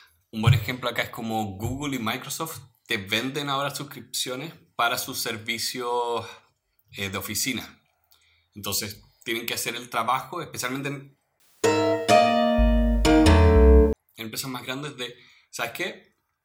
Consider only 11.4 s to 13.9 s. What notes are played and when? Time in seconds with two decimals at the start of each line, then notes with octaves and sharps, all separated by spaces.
11.64 G#2 A#4 E5
12.08 A#3 D5 D#5
12.58 G#1
13.05 D#3 A#3
13.26 E2 D3 F#3 A3
13.55 C2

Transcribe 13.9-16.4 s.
empresas más grandes, de, ¿sabes qué?